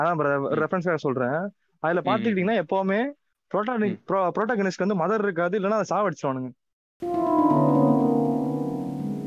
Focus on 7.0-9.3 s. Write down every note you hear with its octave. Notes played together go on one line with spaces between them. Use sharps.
F4
E4
D#4
D4
D3 B3 C#4
D3 C#4
A#3 C4
A#3
A#3
D3
D3 B3
D3
F#3
D3
G#3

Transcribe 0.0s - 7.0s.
ரெஃபரன்ஸ் சொல்றேன். அதுல பாத்துக்கிட்டீங்கன்னா எப்பவுமே ப்ரோட்டாகனிஸ்ட் வந்து மதர் இருக்காது இல்லைன்னா அதை சாவடிச்சிருவானுங்க.